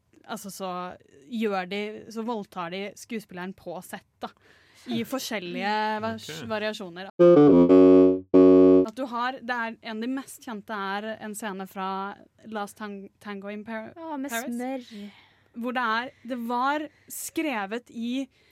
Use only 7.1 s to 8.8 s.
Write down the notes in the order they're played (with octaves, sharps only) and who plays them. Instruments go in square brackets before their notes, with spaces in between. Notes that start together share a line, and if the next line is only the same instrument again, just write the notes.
[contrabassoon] F3
D3
F#2
F2
F#2
F#2